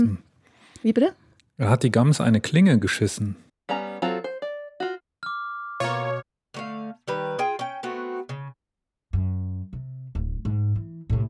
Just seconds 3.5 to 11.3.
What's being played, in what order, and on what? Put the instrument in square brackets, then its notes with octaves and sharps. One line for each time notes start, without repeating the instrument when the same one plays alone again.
[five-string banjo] G3 B3 C#4 A#5
F#3 C4 F4 A4
C5
D5
F4 F#4
[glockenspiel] D6 F6
[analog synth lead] B2 [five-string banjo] A#3 F4 [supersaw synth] C#5
[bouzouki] D3 A3 F5
D#3 G3 B4
F4 G#4 G5
C#4 G5
A3 B3 C4 F#4
C#3
[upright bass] F#2
C3
D1
G#2
E3
A2 C3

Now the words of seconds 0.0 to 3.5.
ähm, Wie bitte? Er hat die Gams eine Klinge geschissen.